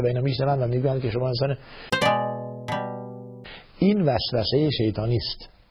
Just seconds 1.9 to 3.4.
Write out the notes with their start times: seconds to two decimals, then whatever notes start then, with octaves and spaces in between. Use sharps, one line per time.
1.92 C5
2.01 B2 G#3 D5
2.68 B2 G3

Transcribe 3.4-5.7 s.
این وسوسه شیطانی است.